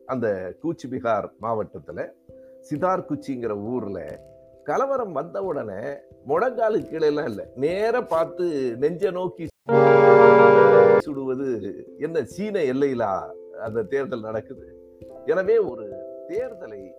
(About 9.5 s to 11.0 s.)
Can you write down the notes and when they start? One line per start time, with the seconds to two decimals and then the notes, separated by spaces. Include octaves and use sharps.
9.68 C#3 G3 A#3 A#4
9.87 A#4
10.04 G4
10.21 A#4
10.39 A#4
10.56 B4
10.73 D5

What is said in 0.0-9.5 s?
அந்த கூச்சி பீகார் மாவட்டத்துல சிதார் குச்சிங்கிற ஊரில் கலவரம் வந்த உடனே முழங்காலு கீழெல்லாம் இல்லை. நேர பார்த்து நெஞ்ச நோக்கி